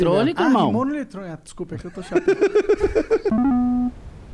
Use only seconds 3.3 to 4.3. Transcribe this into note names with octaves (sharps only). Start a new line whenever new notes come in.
A3
B3
C#4
B3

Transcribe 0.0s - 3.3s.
eletrônico, Ah, irmão. rimou no eletrônico. Ah, desculpa, é que eu tô chato.